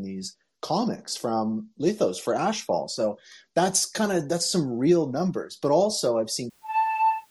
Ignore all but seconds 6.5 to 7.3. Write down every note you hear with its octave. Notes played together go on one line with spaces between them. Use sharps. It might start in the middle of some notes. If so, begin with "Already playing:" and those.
A5